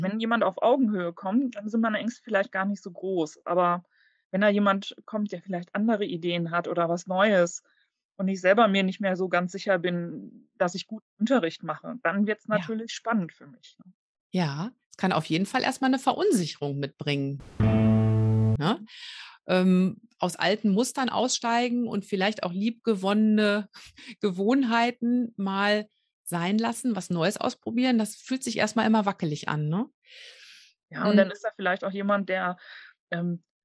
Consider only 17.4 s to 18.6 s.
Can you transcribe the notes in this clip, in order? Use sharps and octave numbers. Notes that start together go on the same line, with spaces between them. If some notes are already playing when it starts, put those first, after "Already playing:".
A2 A3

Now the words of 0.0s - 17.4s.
Wenn jemand auf Augenhöhe kommt, dann sind meine Ängste vielleicht gar nicht so groß. Aber wenn da jemand kommt, der vielleicht andere Ideen hat oder was Neues und ich selber mir nicht mehr so ganz sicher bin, dass ich gut Unterricht mache, dann wird es natürlich ja. spannend für mich. Ne? Ja, es kann auf jeden Fall erstmal eine Verunsicherung mitbringen.